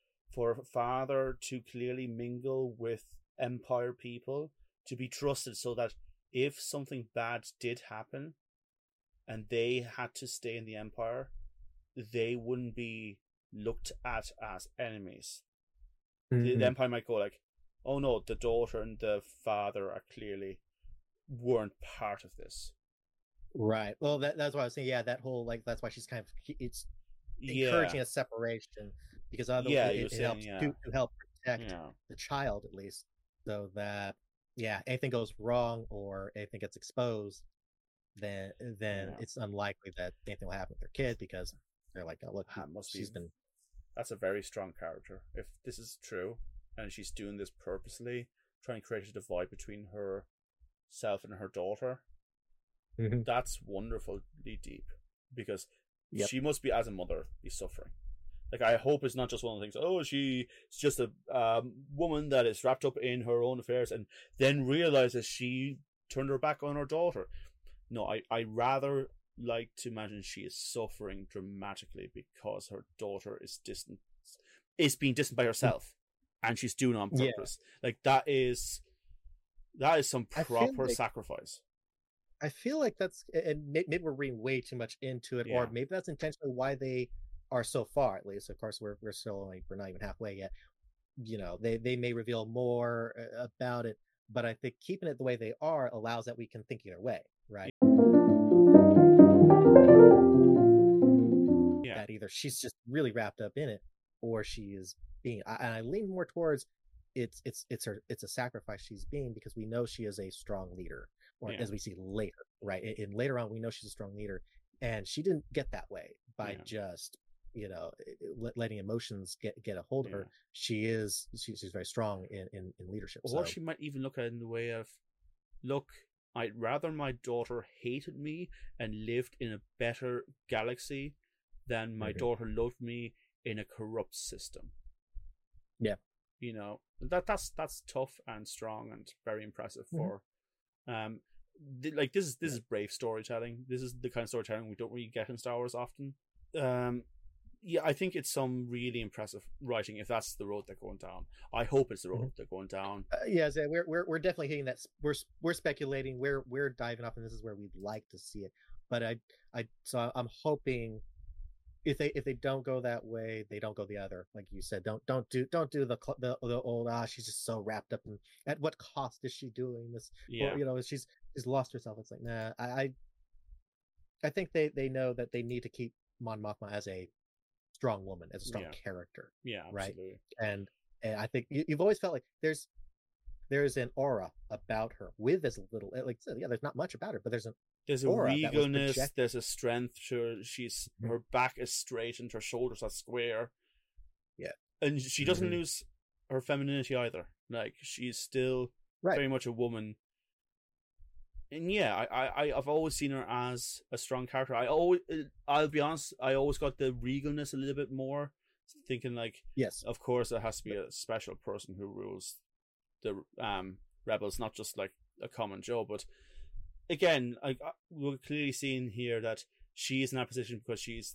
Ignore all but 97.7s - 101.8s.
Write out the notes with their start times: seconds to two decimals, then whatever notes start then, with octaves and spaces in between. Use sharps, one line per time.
97.82 A2 C4
97.98 A#3
98.05 F3
98.13 D4
98.27 A2 D4
98.51 F3
98.67 D4
98.74 G2 D#4
98.96 D#3 F4
99.19 G2 D#4
99.34 F4
99.41 D#3
99.50 G4
99.65 F2 A#4
99.76 C5
99.88 C3 F3 D5
99.95 A4
99.99 A#4
100.11 F2 G4
100.34 C3 F3
100.55 A#2 F4
100.78 F3
101.01 A#2 C4
101.17 A#3
101.24 F3
101.32 C4
101.47 F2 D4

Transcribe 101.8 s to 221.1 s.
Yeah. That either she's just really wrapped up in it, or she is being. I, and I lean more towards it's it's it's her it's a sacrifice she's being because we know she is a strong leader, or Yeah. as we see later, right? And, and later on, we know she's a strong leader, and she didn't get that way by Yeah. just you know i- i- let, letting emotions get get a hold of her she is she, she's very strong in in, in leadership Or so she might even look at it in the way of, look, I'd rather my daughter hated me and lived in a better galaxy than my Mhm. daughter loved me in a corrupt system. Yeah. You know that that's that's tough and strong and very impressive Mhm. for, um, th- like this is this is brave storytelling. This is the kind of storytelling we don't really get in Star Wars often. Um, yeah, I think it's some really impressive writing if that's the road they're going down. I hope it's the road they're going down. uh, yeah so we're, we're we're definitely hitting that we're we're speculating we're we're diving off and this is where we'd like to see it but i i so i'm hoping if they if they don't go that way they don't go the other like you said don't don't do don't do the the, the old ah she's just so wrapped up in at what cost is she doing this Yeah. or, you know she's she's lost herself it's like nah i i, I think they they know that they need to keep mon mothma as a strong woman as a strong Yeah. character Yeah, Right. and and i think you, you've always felt like there's there's an aura about her with as little like yeah there's not much about her but there's an There's a aura regalness. There's a strength. Her. She's Mhm. her back is straight and her shoulders are square. Yeah. and she doesn't Mhm. lose her femininity either. Like she's still Right. very much a woman. And yeah, I, I, I've always seen her as a strong character. I always, I'll be honest, I always got the regalness a little bit more, thinking like, yes of course, there has to be a special person who rules the um rebels, not just like a common Joe. But again, I, I- we're clearly seeing here that she is in that position because she's